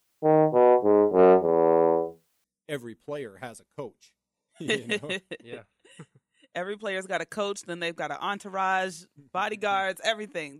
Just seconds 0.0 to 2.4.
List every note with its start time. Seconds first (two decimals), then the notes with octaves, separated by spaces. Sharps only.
0.24 D#3
0.53 B2
0.83 G#2
1.13 F#2
1.43 E2